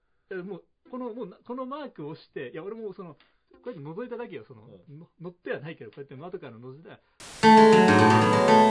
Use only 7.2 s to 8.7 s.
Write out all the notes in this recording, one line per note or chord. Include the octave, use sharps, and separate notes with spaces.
A3
G#3
F#3
G#2
A2
B2
F#3
G#3
A3